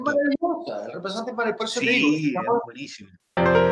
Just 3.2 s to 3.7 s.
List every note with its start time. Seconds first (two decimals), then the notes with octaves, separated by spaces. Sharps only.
3.37 F2 C3 F3 C4 D5
3.46 C5
3.55 A#4